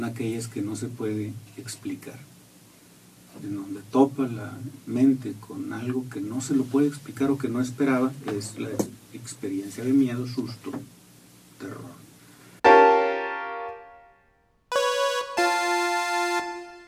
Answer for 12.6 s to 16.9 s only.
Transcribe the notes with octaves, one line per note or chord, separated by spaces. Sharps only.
C#4 F4 G4 A#4 A5
B4 C#5
F4 F5 A5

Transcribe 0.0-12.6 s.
aquellas que no se puede explicar, en donde topa la mente con algo que no se lo puede explicar o que no esperaba, es la experiencia de miedo, susto, terror.